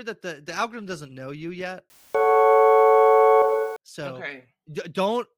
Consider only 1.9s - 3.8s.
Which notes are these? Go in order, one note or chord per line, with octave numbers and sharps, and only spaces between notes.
A4 C#5 F#5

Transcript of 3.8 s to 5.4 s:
So okay. d- don't.